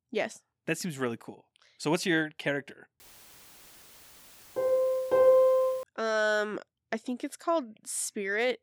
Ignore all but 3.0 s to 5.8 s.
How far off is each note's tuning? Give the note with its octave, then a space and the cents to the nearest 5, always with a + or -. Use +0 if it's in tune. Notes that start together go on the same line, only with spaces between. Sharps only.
C5 -15
C5 -15